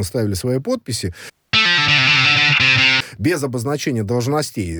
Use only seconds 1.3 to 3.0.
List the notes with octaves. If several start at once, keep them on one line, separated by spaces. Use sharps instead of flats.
A3
F3
D3
D3
C3
D3
C3
D3
D3
C3
C3